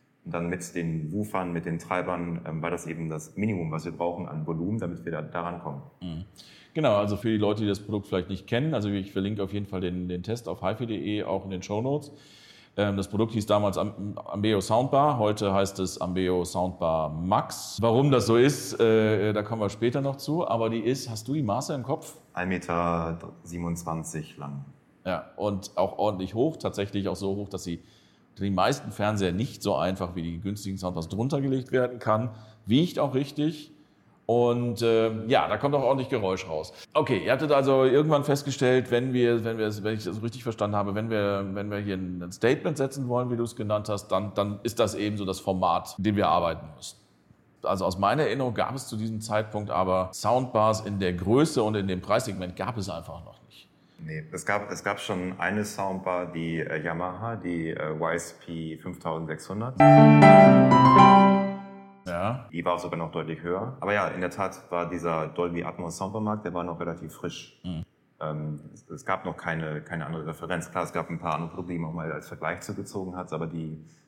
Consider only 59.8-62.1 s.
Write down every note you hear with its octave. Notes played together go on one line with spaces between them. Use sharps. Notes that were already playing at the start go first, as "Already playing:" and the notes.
Already playing: D3 E5 G5
A3
G3 E5 G5
C3
C3 B5
C6
G3 G5 B5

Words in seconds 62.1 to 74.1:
Ja. Die war sogar noch deutlich höher. Aber ja, in der Tat war dieser Dolby Atmos Soundbar-Markt, der war noch relativ frisch. Mhm. Ähm, es, es gab noch keine, keine andere Referenz. Klar, es gab ein paar andere Produkte, die man auch mal als Vergleich zugezogen hat, aber die,